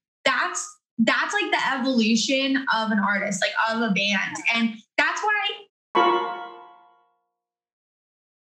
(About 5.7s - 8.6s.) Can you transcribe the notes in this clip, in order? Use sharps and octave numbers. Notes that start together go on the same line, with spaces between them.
F4 A#4 A5 B5 C#6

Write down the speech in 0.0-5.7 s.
that's that's like the evolution of an artist, like of a band. And that's why